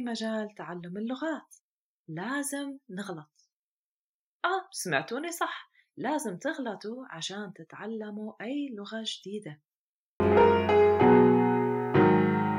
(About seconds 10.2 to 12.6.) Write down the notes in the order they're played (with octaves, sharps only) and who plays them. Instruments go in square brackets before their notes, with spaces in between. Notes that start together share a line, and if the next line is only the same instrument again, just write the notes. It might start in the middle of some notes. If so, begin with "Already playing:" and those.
Already playing: [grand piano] F#2 F3 G#3
G#4
A#4
G#4
B2 F#3 B3 G#4
G#2 D#3 F#3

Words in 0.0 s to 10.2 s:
مجال تعلم اللغات. لازم نغلط. آه سمعتوني صح. لازم تغلطوا عشان تتعلموا أي لغة جديدة.